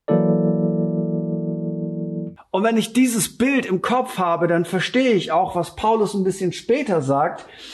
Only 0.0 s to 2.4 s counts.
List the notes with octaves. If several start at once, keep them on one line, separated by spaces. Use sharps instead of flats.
E3 F#3 A#3 E4 A4 D5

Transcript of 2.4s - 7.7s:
Und wenn ich dieses Bild im Kopf habe, dann verstehe ich auch, was Paulus ein bisschen später sagt,